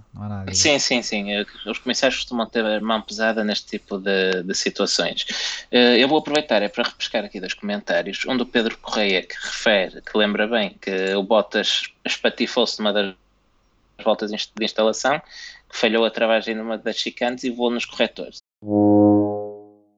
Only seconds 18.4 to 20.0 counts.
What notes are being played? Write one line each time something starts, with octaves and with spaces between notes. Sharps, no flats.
G#2